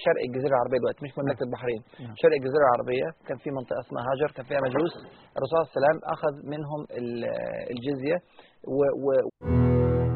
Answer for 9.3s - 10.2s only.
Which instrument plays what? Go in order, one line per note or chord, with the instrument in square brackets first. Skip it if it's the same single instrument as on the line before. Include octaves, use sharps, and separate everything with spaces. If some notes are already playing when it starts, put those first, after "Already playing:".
[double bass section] E2 B2 B3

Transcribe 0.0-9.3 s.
شرق الجزيرة العربية دلوقتي مش مملكة البحرين. نعم. شرق الجزيرة العربية كان في منطقة اسمها هاجر كان فيها مجوس. الرسول صلى الله عليه وسلم أخذ منهم ال- الجزية و- و-